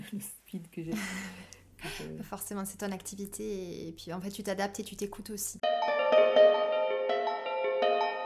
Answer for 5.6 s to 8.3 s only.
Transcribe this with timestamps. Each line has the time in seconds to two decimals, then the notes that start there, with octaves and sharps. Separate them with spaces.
5.63 D#5 F5
5.82 A5
5.88 D5
5.99 C5
6.12 D#5
6.18 G#4
6.36 D#5 F5
6.54 A5
6.72 C5
6.90 G#4
7.09 E5 F5
7.27 A5
7.46 C5
7.64 G#4
7.82 D#5 F5
8.01 A5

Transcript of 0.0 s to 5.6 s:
speed que j'ai. Forcément, c'est ton activité et, puis en fait, tu t'adaptes et tu t'écoutes aussi.